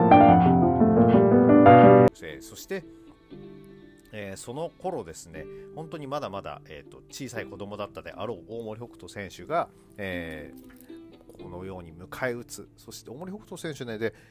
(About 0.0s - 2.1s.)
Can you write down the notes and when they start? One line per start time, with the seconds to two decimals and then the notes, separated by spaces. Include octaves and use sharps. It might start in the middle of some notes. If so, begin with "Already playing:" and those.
Already playing: A2 F3 A#3 A5
0.11 D4 G5
0.20 F5
0.28 F2 F#5
0.45 C3
0.62 F3
0.80 A3
0.97 A#2
1.13 G3
1.31 B3
1.49 D4
1.66 B2 F5
1.83 G3